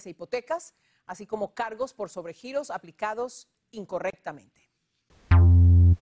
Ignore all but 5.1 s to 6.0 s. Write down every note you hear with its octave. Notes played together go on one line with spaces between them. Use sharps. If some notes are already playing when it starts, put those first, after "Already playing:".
F2